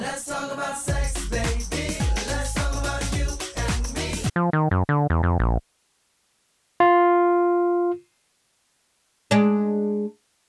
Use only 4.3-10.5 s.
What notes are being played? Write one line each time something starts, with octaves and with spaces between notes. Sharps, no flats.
F3
D#3
F#2
D3
E2
F2
A#1
F4
G#3 D4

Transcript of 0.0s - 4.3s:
Let's talk about sex, baby. Let's talk about you and me.